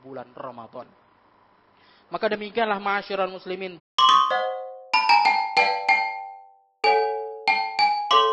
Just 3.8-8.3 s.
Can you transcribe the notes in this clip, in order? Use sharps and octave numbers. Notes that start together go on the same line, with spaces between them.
C6 D6
C#6 D#6
C5 D#5 F#5
A5 B5
G#5 A#5
G5 A5
B4 D5 F5 G5 A5
G5 A5
A4 C#5 F#5 G#5
G5 A5
G#5
A4 C#5 F5 C6 D6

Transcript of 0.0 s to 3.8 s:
bulan Ramadan. Maka demikianlah ma'asyiral muslimin